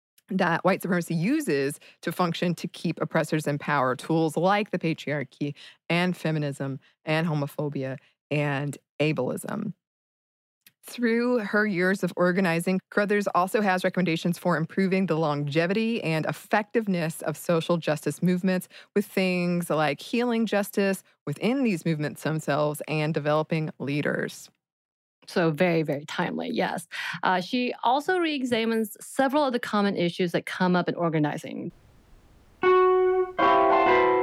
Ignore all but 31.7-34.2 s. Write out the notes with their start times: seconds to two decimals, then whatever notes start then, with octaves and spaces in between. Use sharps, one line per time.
32.63 F#4
33.39 E4 G4 C5 C#5 F5
33.70 F#5 A5 C6
33.86 F#4 B4 C5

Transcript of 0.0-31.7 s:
that white supremacy uses to function to keep oppressors in power. Tools like the patriarchy and feminism and homophobia and ableism. Through her years of organizing, Carruthers also has recommendations for improving the longevity and effectiveness of social justice movements with things like healing justice within these movements themselves and developing leaders. So, very, very timely, yes. Uh, she also re examines several of the common issues that come up in organizing